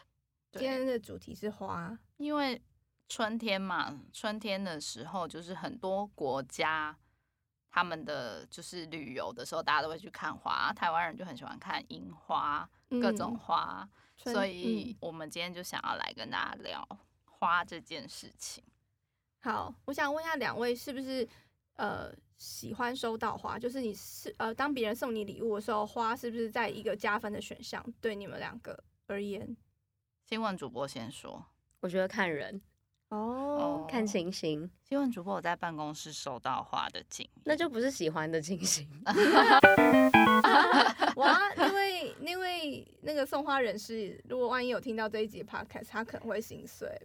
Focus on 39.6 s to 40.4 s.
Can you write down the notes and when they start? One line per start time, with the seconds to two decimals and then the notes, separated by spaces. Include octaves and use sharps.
39.64 G4 D5 G5 F#6
39.78 B3 D4 A#4 E5
39.93 C4 D#5
40.14 A3 E4 G5 G#5
40.26 A3 B4 C#6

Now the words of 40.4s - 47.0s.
哇，因为因为那个送花人士，如果万一有听到这一集 podcast，他可能会心碎